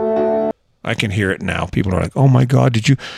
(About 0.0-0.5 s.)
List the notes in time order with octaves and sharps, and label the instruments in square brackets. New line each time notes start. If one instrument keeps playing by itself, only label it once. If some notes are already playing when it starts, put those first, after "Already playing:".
Already playing: [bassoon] A3 [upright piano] F#4 A4
[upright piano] D4 F#4